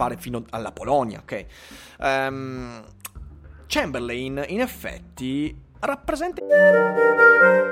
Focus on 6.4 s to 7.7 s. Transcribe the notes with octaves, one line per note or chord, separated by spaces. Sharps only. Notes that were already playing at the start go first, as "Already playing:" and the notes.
Already playing: G2
F#3 D5
D#3 A#4
G2 A#4
G2 A#4
F#3 C5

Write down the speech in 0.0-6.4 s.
pare fino alla Polonia, ok? Um, Chamberlain in effetti rappresenta